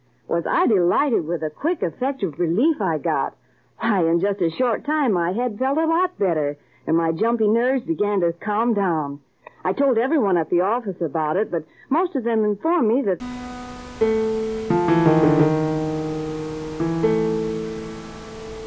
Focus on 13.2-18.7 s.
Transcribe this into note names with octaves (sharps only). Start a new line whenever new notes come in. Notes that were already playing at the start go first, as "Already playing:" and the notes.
Already playing: B3
A3
F3
E3
D#3
D3
D#3
E3
A3